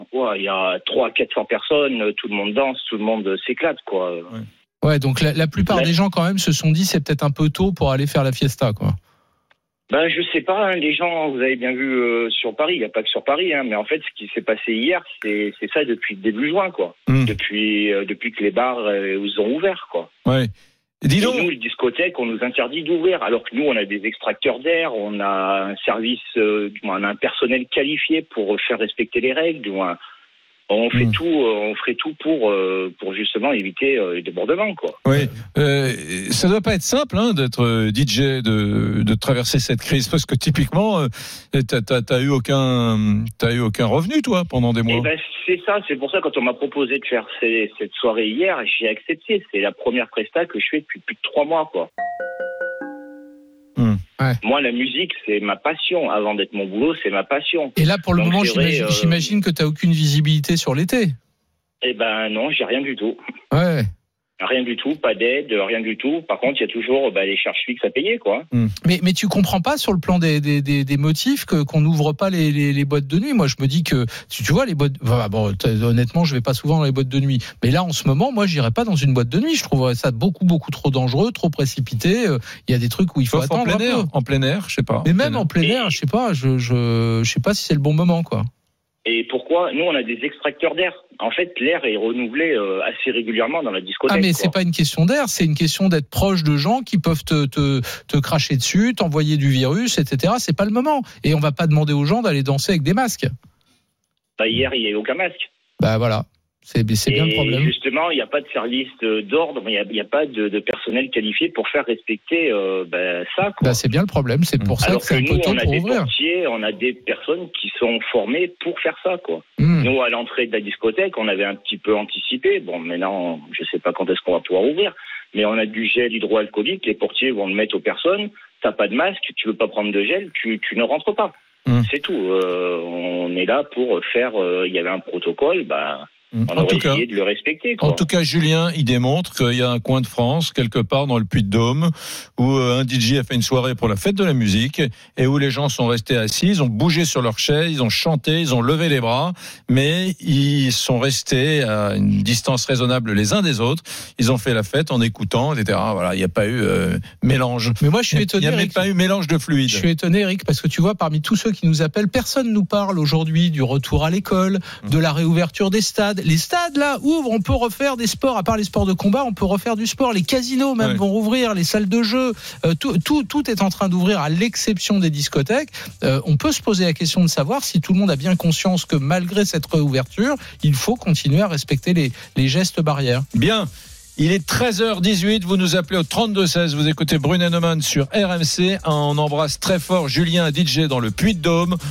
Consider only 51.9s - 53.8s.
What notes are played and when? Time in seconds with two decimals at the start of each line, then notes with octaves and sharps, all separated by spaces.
51.98 F5
52.20 C5
52.40 C5
52.61 C5
52.81 D4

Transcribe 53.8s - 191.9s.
Hmm. Ouais. Moi, la musique, c'est ma passion. Avant d'être mon boulot, c'est ma passion. Et là, pour le Donc, moment, j'imagine euh, que tu aucune visibilité sur l'été. Eh ben non, j'ai rien du tout. Ouais. Rien du tout, pas d'aide, rien du tout. Par contre, il y a toujours bah, les charges fixes à payer, quoi. Mais, mais tu comprends pas sur le plan des, des, des, des motifs que qu'on n'ouvre pas les, les, les boîtes de nuit. Moi, je me dis que tu, tu vois les boîtes. enfin, bon, honnêtement, je vais pas souvent dans les boîtes de nuit. Mais là, en ce moment, moi, j'irai pas dans une boîte de nuit. Je trouverais ça beaucoup beaucoup trop dangereux, trop précipité. Euh, Il y a des trucs où il faut Sauf en attendre plein un air, peu. en plein air, je sais pas. Mais même en plein air, je sais pas. Je je je sais pas si c'est le bon moment, quoi. Et pourquoi Nous, on a des extracteurs d'air? En fait, l'air est renouvelé euh, assez régulièrement dans la discothèque. Ah mais c'est pas une question d'air, c'est une question d'être proche de gens qui peuvent te, te, te cracher dessus, t'envoyer du virus, etc. C'est pas le moment. Et on va pas demander aux gens d'aller danser avec des masques. Bah, hier, il n'y avait aucun masque. Bah voilà, c'est bien le problème. justement, il n'y a pas de service d'ordre, il n'y a, pas de, de personnel qualifié pour faire respecter euh, ben, ça. Bah c'est bien le problème, c'est pour ça Alors que que nous, on a des portiers, on a des personnes qui sont formées pour faire ça. quoi. Hmm. Nous, à l'entrée de la discothèque, on avait un petit peu anticipé. Bon, maintenant, je ne sais pas quand est-ce qu'on va pouvoir ouvrir, mais on a du gel hydroalcoolique. Les portiers vont le mettre aux personnes. T'as pas de masque, tu veux pas prendre de gel, tu, tu ne rentres pas. Hmm. C'est tout. Euh, on est là pour faire. euh, Il y avait un protocole, bah, on En tout cas, essayé de le respecter. Quoi. En tout cas, Julien, il démontre qu'il y a un coin de France, quelque part dans le Puy-de-Dôme, où euh, un DJ a fait une soirée pour la fête de la musique et où les gens sont restés assis, ils ont bougé sur leurs chaises, ils ont chanté, ils ont levé les bras, mais ils sont restés à une distance raisonnable les uns des autres. Ils ont fait la fête en écoutant, etc. Voilà, il n'y a pas eu euh, mélange. Mais moi je suis Il étonné. n'y a même Eric. pas eu mélange de fluide. Je suis étonné, Eric, parce que tu vois, parmi tous ceux qui nous appellent, personne nous parle aujourd'hui du retour à l'école, de la réouverture des stades. Stades, les stades là ouvrent, on peut refaire des sports. À part les sports de combat, on peut refaire du sport. Les casinos même Ouais. vont rouvrir, les salles de jeu, euh, tout, tout, tout est en train d'ouvrir à l'exception des discothèques. Euh, on peut se poser la question de savoir si tout le monde a bien conscience que malgré cette réouverture, il faut continuer à respecter les, les gestes barrières. Bien. Il est 13h18, vous nous appelez au 32-16, vous écoutez Brunet Neumann sur RMC. On embrasse très fort Julien DJ dans le Puy-de-Dôme.